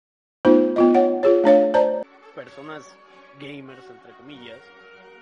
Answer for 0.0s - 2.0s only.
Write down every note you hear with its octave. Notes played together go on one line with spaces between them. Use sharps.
A3 B3 D#4 F4 C5
B3 F4 D#5
C#5 F#5
F4 G#4 C#5
A3 D4 C#5 F5
C5 D5 A5 A#5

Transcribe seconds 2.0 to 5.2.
personas gamers, entre comillas.